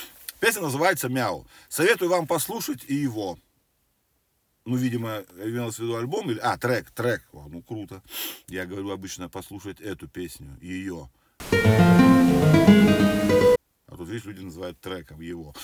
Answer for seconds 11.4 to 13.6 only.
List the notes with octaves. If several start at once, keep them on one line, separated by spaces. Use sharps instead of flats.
A#4
A2
F3
C4
D2
D#3
E4
G#3
D#4
D#4
B4
B4